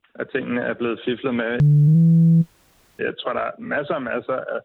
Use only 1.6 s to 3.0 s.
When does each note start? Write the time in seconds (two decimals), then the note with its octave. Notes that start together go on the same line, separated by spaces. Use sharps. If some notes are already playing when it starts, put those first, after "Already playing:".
Already playing: D3
1.87 D#3
1.95 E3